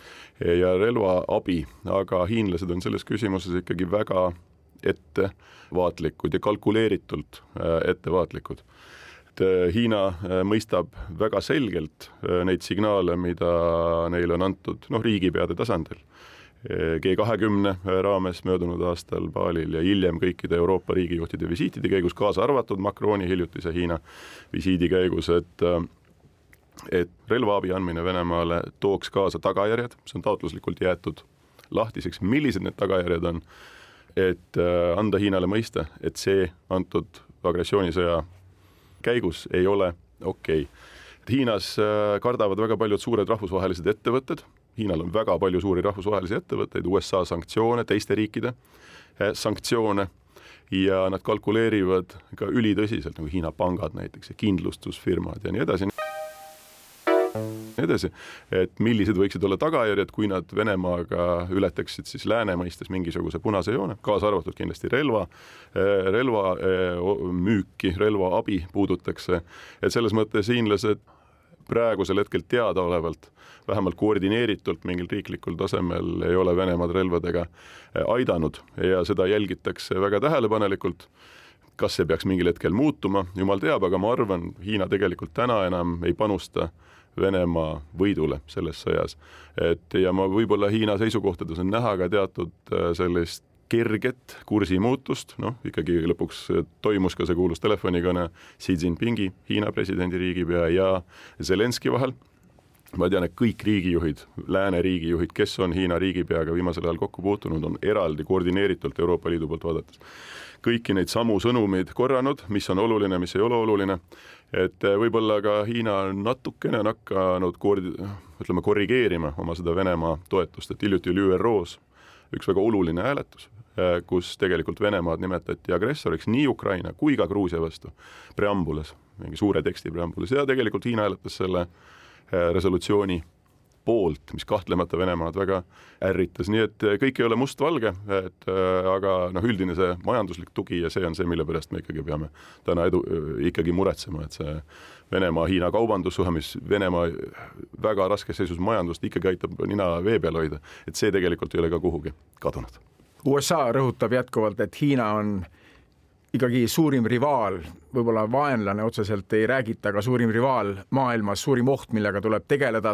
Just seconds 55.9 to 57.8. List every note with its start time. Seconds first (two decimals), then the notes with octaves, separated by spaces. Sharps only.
55.98 D#5 G5
57.07 E4 F#4 A#4 D5 E5 F#5
57.35 A2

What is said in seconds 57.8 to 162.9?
nii edasi, et millised võiksid olla tagajärjed, kui nad Venemaaga ületaksid siis lääne mõistes mingisuguse punase joone, kaasa arvatud kindlasti relva, äh, relva müüki, relvaabi puudutaks see, et selles mõttes hiinlased praegusel hetkel teadaolevalt vähemalt koordineeritult mingil riiklikul tasemel ei ole Venemaad relvadega eh, aidanud ja seda jälgitakse väga tähelepanelikult. Kas see peaks mingil hetkel muutuma, jumal teab, aga ma arvan, Hiina tegelikult täna enam ei panusta Venemaa võidule selles sõjas. et ja ma võib-olla Hiina seisukohtades on näha ka teatud eh, sellist kerget kursimuutust, noh ikkagi lõpuks toimus ka see kuulus telefonikõne Xi Jinpingi, Hiina presidendi riigipea ja Zelenski vahel ma tean, et kõik riigijuhid, lääne riigijuhid, kes on Hiina riigipeaga viimasel ajal kokku puutunud, on eraldi koordineeritult Euroopa Liidu poolt vaadates kõiki neid samu sõnumeid korranud, mis on oluline, mis ei ole oluline, et võib-olla ka Hiina natukene on hakanud koordi-, ütleme, korrigeerima oma seda Venemaa toetust, et hiljuti oli ÜRO-s üks väga oluline hääletus, Äh, kus tegelikult Venemaad nimetati agressoriks nii Ukraina kui ka Gruusia vastu preambulas, mingi suure teksti preambulas ja tegelikult Hiina hääletas selle äh, resolutsiooni poolt, mis kahtlemata Venemaad väga ärritas, nii et äh, kõik ei ole mustvalge, et aga noh, üldine see majanduslik tugi ja see on see, mille pärast me ikkagi peame täna edu, ikkagi muretsema, et see Venemaa-Hiina kaubandussuhe, mis Venemaa väga raskes seisus majandust ikkagi aitab nina vee peal hoida, et see tegelikult ei ole ka kuhugi kadunud. USA rõhutab jätkuvalt, et Hiina on ikkagi suurim rivaal, võib-olla vaenlane otseselt ei räägita, aga suurim rivaal maailmas, suurim oht, millega tuleb tegeleda.